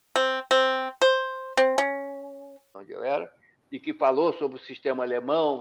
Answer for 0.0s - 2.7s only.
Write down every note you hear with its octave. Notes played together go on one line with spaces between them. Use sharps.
C4
C4
C5
C4
C#4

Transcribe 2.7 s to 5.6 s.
onde eu era, e que falou sobre o sistema alemão,